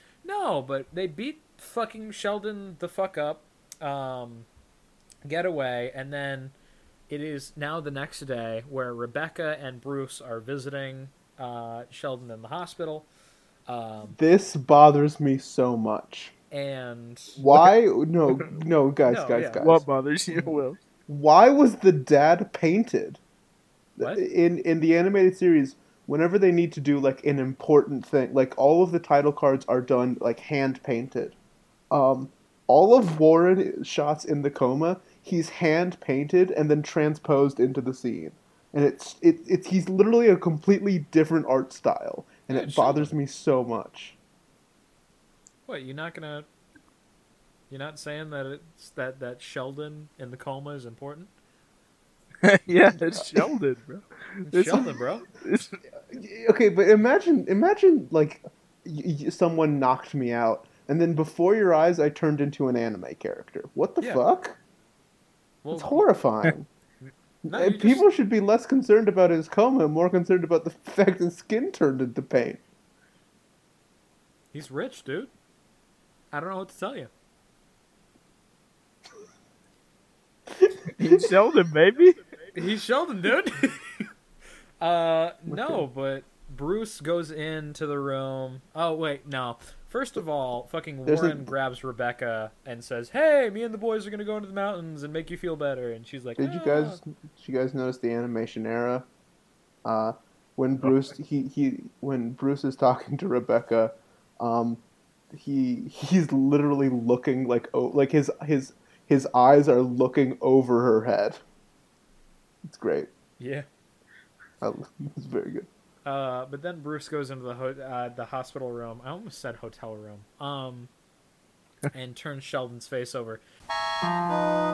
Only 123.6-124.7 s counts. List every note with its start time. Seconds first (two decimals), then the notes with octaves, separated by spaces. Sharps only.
123.70 E5 G#5 A#5 C#6
124.02 F3
124.30 D#4 B4